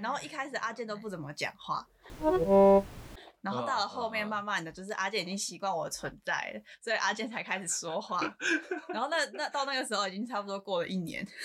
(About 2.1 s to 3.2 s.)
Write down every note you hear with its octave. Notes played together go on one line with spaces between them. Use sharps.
D#4
F#4
E3
G3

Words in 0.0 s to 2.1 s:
然后一开始阿健都不怎么讲话，